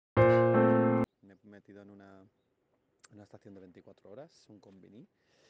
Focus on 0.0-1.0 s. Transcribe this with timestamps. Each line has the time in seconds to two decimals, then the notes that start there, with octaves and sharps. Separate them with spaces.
0.17 A#2 C5
0.54 A3 C4